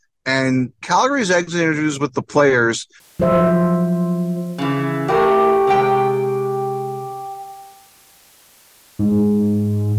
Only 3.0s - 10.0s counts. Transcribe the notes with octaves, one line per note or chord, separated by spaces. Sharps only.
F3 F#3 C5 E5
C#3 E3
A2 A3 G4 A#4 C#6
C3 G#3 G5
G#2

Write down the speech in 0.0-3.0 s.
And Calgary's exit interviews with the players